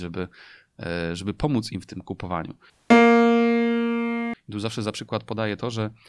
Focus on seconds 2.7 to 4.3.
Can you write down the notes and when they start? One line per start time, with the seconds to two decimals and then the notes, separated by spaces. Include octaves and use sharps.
2.90 A#3